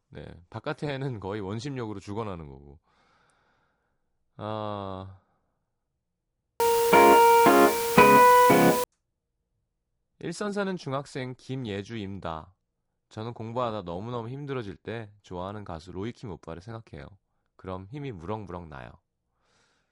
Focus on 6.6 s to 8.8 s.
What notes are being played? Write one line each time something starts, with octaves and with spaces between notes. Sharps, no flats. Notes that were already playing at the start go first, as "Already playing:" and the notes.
Already playing: A#4
G#3 C#4 F4 A#4
G#3 C#4 F4
C#3 F3 G#3 B3 B4
C#3 F3 G#3 B3